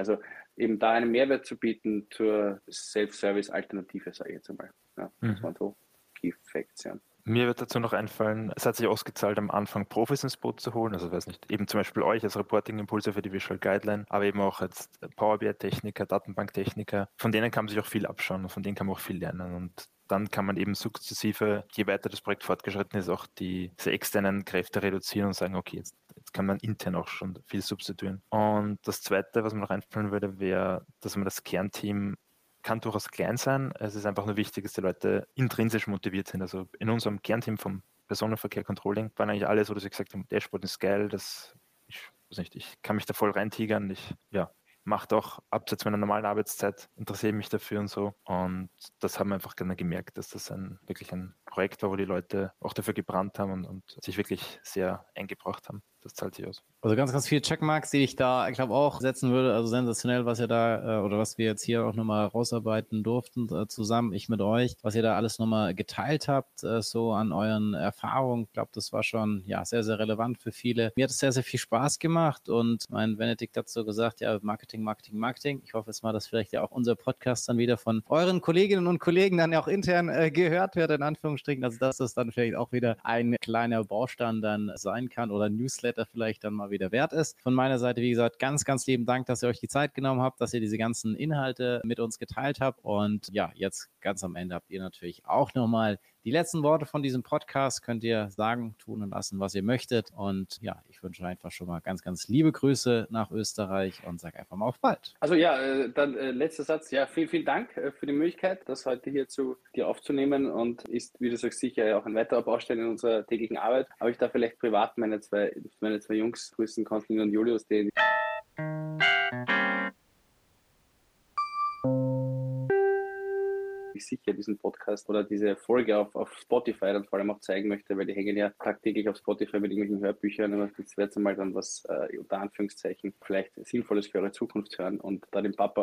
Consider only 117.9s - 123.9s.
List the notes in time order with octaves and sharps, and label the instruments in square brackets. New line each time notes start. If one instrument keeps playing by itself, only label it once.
[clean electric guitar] D#5 E5 G5 A5
D#3
G4 F5 F#5
B2
G3 A#3 C4 C#4 G4
[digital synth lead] D6
C3
G4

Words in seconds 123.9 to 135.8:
ich sicher diesen Podcast oder diese Folge auf, auf Spotify dann vor allem auch zeigen möchte, weil die hängen ja tagtäglich auf Spotify mit irgendwelchen Hörbüchern, aber das wird mal dann was äh, unter Anführungszeichen vielleicht Sinnvolles für eure Zukunft hören und da den Papa